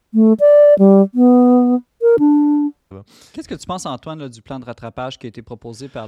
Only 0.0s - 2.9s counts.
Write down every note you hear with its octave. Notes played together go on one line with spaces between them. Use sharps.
A3
D5
G3
B3
A#4
D4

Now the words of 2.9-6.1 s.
va. Qu'est-ce que tu penses, Antoine, là, du plan de rattrapage qui a été proposé par